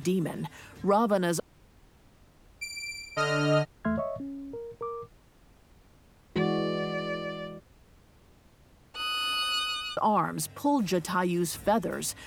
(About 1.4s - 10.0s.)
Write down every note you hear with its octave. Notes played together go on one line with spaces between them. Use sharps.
D7
D3 D#5 F6
E2 A3 E5 C6 F6 G#6
C#5 D#5 E5 C#6
C#4
A#4
A#4 D6
E3 G#3 F#4 D5
D#6 F#6